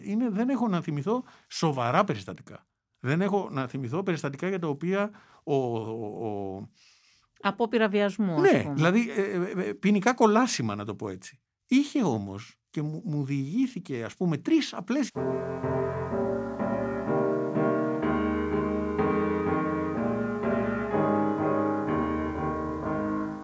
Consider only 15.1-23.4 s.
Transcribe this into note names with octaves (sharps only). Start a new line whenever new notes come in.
F1 F2 C3
F1 F2 C3
C2 A#2 G3 C#4
C2 A#2 G3 C#4
C3 D#3 G3 A#3
C3 D#3 G3 A#3
D#2 D#3 G#3
D#2 D#3 G#3
F2 D#3 G#3
F2 D#3 G#3
C2 A#2 G#3
C2 A#2 G#3
G#2 D#3 G3 C#4 G#4
G#2 D#3 G3 C#4 G#4
F1 D#2 D#3
F1 D#2 D#3
G#1 G#2 D#3